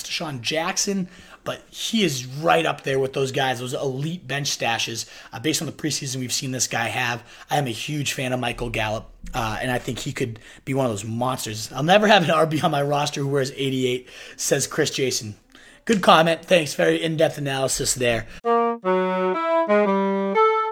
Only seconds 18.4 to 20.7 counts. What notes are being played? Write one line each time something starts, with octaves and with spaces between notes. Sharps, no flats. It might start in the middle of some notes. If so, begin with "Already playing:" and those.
A#3
F#3
E4
G#3
G3
A4